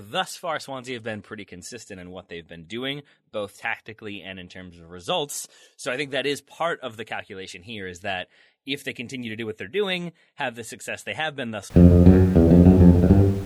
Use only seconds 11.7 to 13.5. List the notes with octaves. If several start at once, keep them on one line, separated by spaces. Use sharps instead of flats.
F2
F2
F#2
E2
F2
F#2
F2
F2
F#2
G2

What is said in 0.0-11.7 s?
Thus far, Swansea have been pretty consistent in what they've been doing, both tactically and in terms of results. So I think that is part of the calculation here is that if they continue to do what they're doing, have the success they have been thus